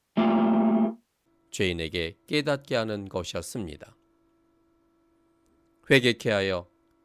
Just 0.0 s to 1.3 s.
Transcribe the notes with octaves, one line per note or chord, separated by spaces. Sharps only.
G3 A3 A#3 F4